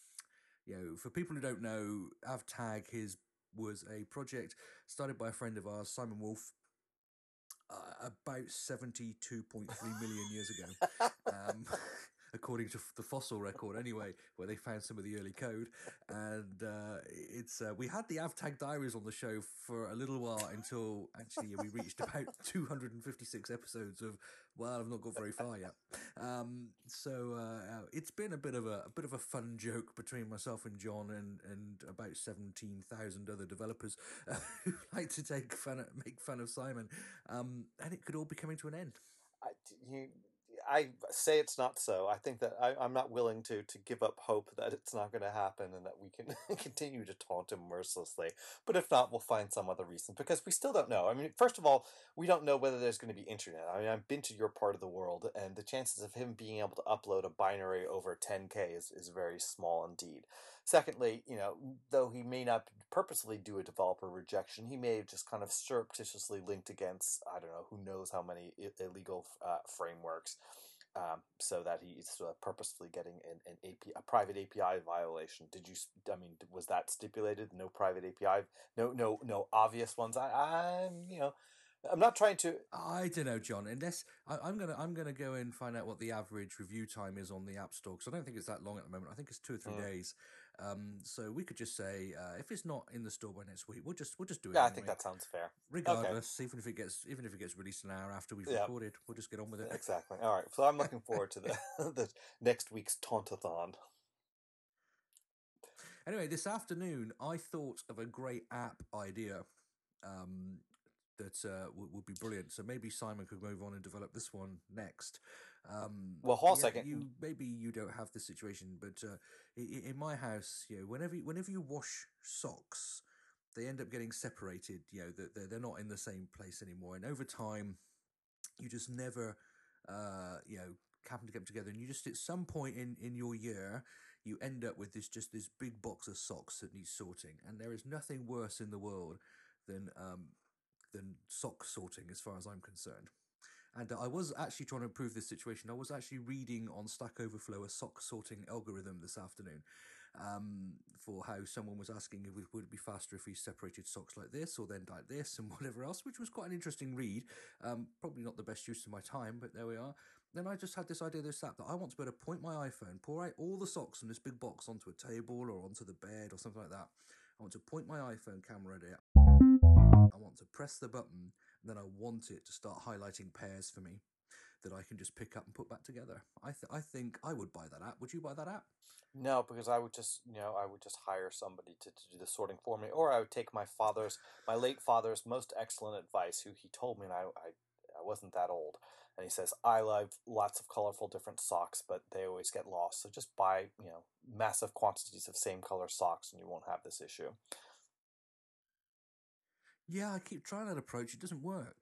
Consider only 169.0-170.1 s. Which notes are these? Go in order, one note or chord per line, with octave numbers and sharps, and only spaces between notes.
C#2
C#2
C4
E2
A1
G#2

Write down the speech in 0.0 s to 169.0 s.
you know for people who don't know, AvTag his was a project started by a friend of ours, Simon Wolf. Uh, about seventy-two point three million years ago, um, according to the fossil record, anyway, where they found some of the early code. And uh, it's uh, we had the AvTag diaries on the show for a little while until actually we reached about two hundred and fifty-six episodes of. Well, I've not got very far yet. Um, so uh, uh, it's been a bit of a, a bit of a fun joke between myself and John and and about seventeen thousand other developers uh, who like to take fun make fun of Simon. Um, and it could all be coming to an end. I, you, I say it's not so. I think that I, I'm not willing to to give up hope that it's not going to happen and that we can continue to taunt him mercilessly. But if not, we'll find some other reason because we still don't know. I mean, first of all, we don't know whether there's going to be internet. I mean, I've been to your part of the world, and the chances of him being able to upload a binary over 10k is, is very small indeed. Secondly, you know, though he may not purposely do a developer rejection, he may have just kind of surreptitiously linked against I don't know who knows how many illegal uh, frameworks um, so that he's uh, purposefully getting an, an a private API violation. Did you? I mean, was that stipulated? No private API, no, no, no obvious ones. I, I'm, you know, I'm not trying to. I don't know, John. Unless I, I'm gonna, I'm gonna go and find out what the average review time is on the App Store because I don't think it's that long at the moment. I think it's two or three Mm. days. Um, so we could just say uh, if it's not in the store by next week, we'll just, we'll just do it. Yeah, I think that sounds fair. regardless, even if it gets, even if it gets released an hour after we've Yeah. recorded, we'll just get on with it. Exactly. All right. So I'm looking forward to the the next week's tauntathon. Anyway, this afternoon I thought of a great app idea um, that uh, would, would be brilliant. So maybe Simon could move on and develop this one next. Um, Well, hold a yeah, second. You maybe you don't have this situation, but uh, i- i- in my house, you know, whenever you, whenever you wash socks, they end up getting separated. You know, that they're, they're not in the same place anymore, and over time, you just never, uh, you know, happen to get them together, and you just at some point in in your year, you end up with this just this big box of socks that needs sorting, and there is nothing worse in the world than um than sock sorting, as far as I'm concerned. And I was actually trying to improve this situation. I was actually reading on Stack Overflow a sock sorting algorithm this afternoon um, for how someone was asking if it would be faster if we separated socks like this or then like this and whatever else, which was quite an interesting read. Um, probably not the best use of my time, but there we are. Then I just had this idea, this app that I want to be able to point my iPhone, pour out all the socks from this big box onto a table or onto the bed or something like that. I want to point my iPhone camera at it.